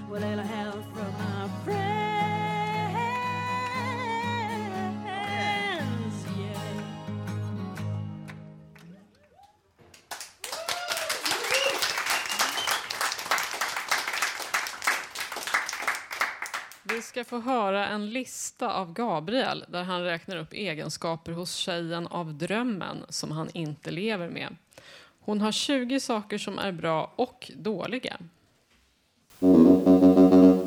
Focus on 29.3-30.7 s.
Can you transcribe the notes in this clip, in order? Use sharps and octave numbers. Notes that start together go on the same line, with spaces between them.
F#2
E2
F#2
F#2
F#2
F#2
F#2
F#2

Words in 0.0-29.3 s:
With a little help from my friends. Ska få höra en lista av Gabriel där han räknar upp egenskaper hos tjejen av drömmen som han inte lever med. Hon har 20 saker som är bra och dåliga.